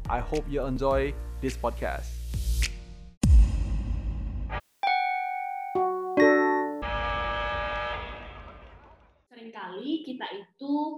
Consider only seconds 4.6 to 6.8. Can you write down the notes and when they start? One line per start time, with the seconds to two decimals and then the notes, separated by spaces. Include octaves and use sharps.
4.83 F#5 G5
5.75 F#4
6.17 D4 F#4 A4 A#6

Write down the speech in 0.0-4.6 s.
I hope you enjoy this podcast.